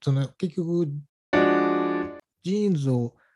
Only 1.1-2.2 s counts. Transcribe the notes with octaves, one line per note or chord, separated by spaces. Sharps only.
F3 G#3 D4 F#4 D5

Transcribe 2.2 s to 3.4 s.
ジーンズを